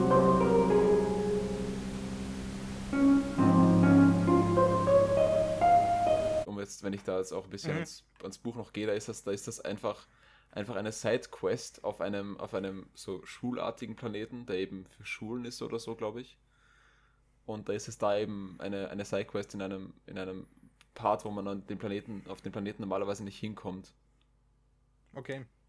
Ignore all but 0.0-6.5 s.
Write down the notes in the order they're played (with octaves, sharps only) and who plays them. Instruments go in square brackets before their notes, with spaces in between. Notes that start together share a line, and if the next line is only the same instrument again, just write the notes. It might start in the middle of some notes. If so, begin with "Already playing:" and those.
Already playing: [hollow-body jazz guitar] C2 C3 F#3
C5
A#4
G#4
C#4
G#2 F3 C4
C#4
F4
C5
C#5
D#5
F5
D#5